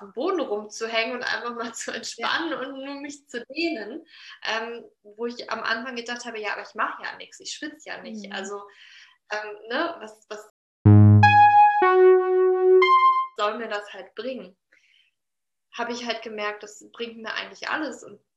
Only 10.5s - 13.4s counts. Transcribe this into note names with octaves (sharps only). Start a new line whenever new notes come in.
G#2
G#5
F#4
C6